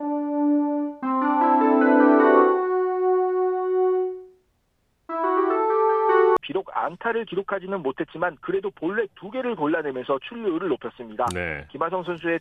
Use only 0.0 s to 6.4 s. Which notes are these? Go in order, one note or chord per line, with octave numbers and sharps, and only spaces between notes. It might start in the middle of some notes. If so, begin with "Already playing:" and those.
Already playing: D4
C4
D4
E4
A4
B4
G4
F#4
E4
F#4
G4
A4
G4
G4
F#4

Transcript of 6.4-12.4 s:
비록 안타를 기록하지는 못했지만 그래도 볼넷 두 개를 골라내면서 출루율을 높였습니다. 네. 김하성 선수의